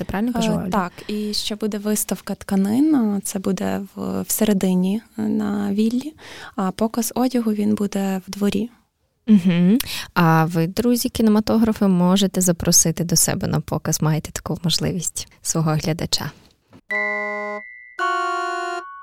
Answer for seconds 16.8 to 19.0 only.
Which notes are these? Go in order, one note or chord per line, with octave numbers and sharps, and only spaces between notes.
G#3 B6 C7
F4 F#4 C#6 F6 F#6